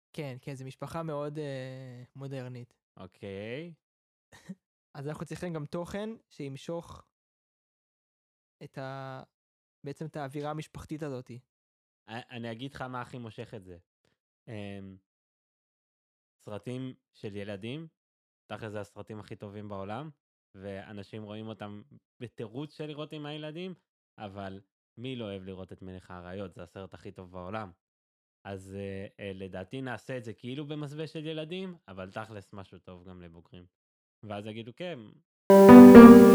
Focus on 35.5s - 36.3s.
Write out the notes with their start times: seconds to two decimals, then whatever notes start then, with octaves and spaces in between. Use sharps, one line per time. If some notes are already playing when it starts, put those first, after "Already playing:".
Already playing: G3
35.69 B3
35.95 A#3